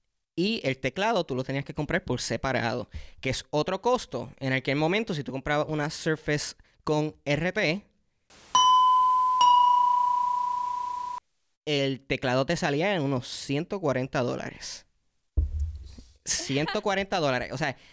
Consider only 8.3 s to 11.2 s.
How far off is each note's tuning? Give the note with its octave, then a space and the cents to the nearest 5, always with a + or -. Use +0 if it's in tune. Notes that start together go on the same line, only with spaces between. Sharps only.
B5 +40
B5 -10